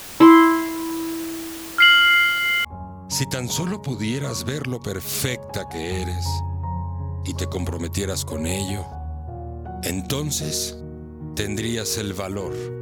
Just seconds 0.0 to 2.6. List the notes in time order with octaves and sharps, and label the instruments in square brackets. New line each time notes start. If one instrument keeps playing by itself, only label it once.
[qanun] E4 C6
[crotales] F6 C7 F#7